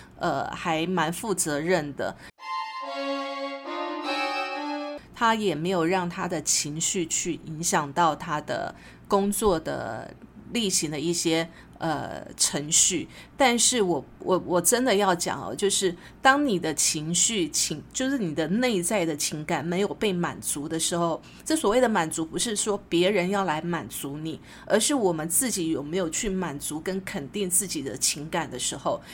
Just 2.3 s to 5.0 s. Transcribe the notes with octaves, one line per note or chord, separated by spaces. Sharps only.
A5 A#5 C6
C#4 C#5 F5 C#6
D4 D#4 F4
F#4 C#5 G5 G#5 D#6 E6
D4 G#5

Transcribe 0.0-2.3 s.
呃还蛮负责任的，